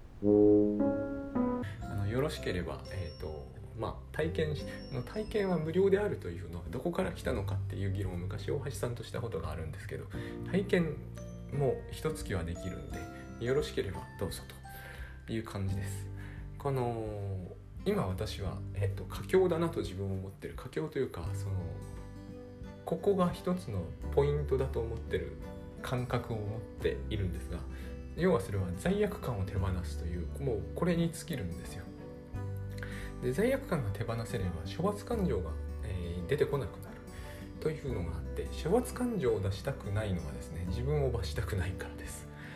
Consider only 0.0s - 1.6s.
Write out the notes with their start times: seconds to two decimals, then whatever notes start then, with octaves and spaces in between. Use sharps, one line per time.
0.23 G#2
0.80 C#4
1.35 B3